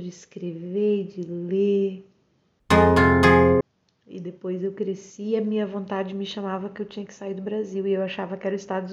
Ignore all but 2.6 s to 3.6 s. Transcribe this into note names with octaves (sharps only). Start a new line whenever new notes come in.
F2 G#3
C3 F4
F3 G#4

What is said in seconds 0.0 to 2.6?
de escrever, de ler.